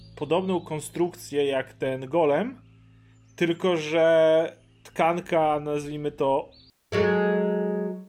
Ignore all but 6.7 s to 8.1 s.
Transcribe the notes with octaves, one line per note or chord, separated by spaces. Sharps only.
F#3 G#3 A4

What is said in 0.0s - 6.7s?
podobną konstrukcję jak ten golem, tylko że tkanka, nazwijmy to